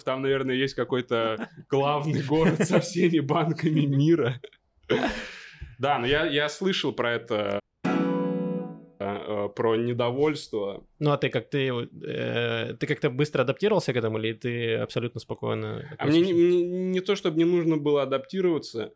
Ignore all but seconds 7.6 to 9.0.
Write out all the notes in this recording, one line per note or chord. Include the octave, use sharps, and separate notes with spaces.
E3 F#3 A3 B3 C#4 E4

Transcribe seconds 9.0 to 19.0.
э, про недовольство. Ну, а ты как ты, э, ты как-то быстро адаптировался к этому, или ты абсолютно спокойно? А мне не, не- не то, чтобы мне нужно было адаптироваться.